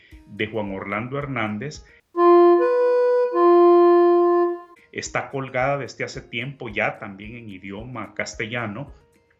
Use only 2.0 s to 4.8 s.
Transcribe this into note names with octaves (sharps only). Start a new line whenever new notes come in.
F4
B4
F4